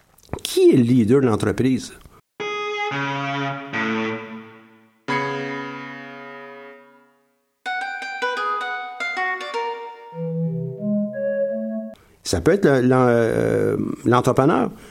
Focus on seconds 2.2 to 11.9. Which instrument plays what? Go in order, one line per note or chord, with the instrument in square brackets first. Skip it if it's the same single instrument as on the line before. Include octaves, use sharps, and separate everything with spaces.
[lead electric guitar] G#4
C#3
A2
[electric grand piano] C#3 B3 B5 G#6 C7 C#7
[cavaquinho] F#5
G5
G5
B4
G#4
F#5
F5
F#4
D5
A#4
[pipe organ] E3
C3
G#3
C#5
A3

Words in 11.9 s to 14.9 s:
Ça peut être euh, l'entrepreneur,